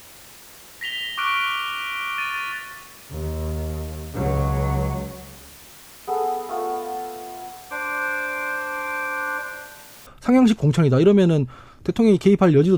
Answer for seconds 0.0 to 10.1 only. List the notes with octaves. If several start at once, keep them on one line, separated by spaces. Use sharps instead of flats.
A#6 B6 F7 G7
C#6 D6 F6 F#6 D7
A6 D#7
D#2
C#2 F#3
B3 G#4 A4
A3 B3 F4
D4 C5 D6